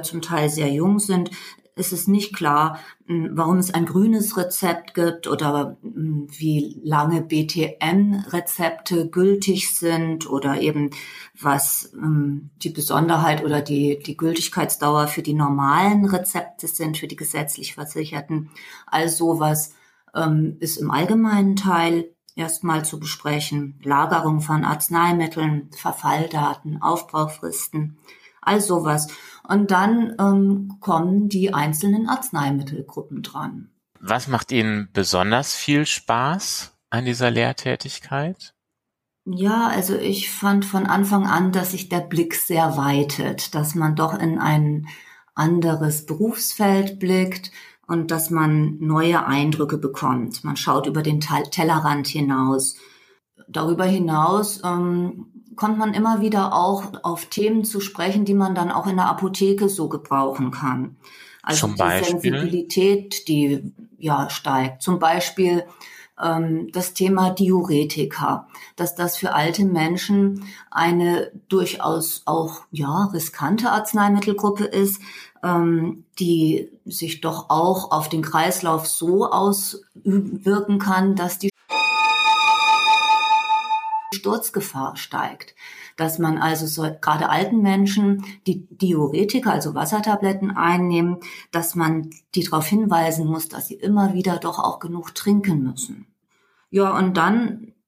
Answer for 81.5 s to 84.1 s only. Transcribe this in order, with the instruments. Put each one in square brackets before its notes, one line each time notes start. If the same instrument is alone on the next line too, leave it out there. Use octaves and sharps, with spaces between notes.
[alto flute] A5 [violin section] D#6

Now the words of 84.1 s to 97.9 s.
Sturzgefahr steigt dass man also so, gerade alten Menschen, die Diuretika, also Wassertabletten einnehmen, dass man die darauf hinweisen muss, dass sie immer wieder doch auch genug trinken müssen. Ja, und dann